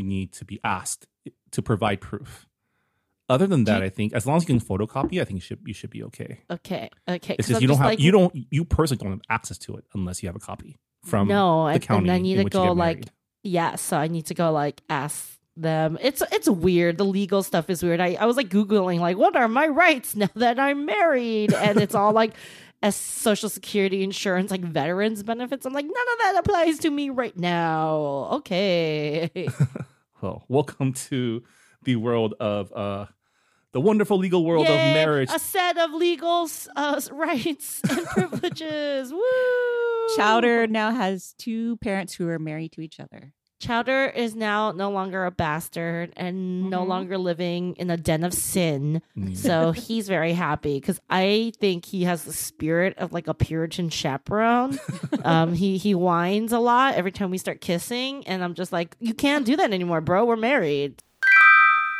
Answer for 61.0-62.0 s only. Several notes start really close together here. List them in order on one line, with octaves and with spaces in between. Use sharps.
G6 B6 D7 E6 D#6